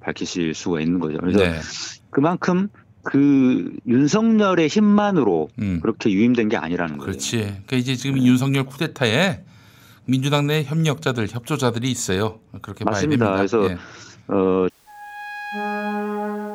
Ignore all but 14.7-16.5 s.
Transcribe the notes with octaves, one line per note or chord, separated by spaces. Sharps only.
G#5
G#3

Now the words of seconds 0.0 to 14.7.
밝히실 수가 있는 거죠. 그래서 네. 그만큼 그 윤석열의 힘만으로 음. 그렇게 유임된 게 아니라는 거예요. 그렇지. 그러니까 이제 지금 윤석열 쿠데타에 민주당 내 협력자들, 협조자들이 있어요. 그렇게 맞습니다. 봐야 됩니다. 그래서 예. 어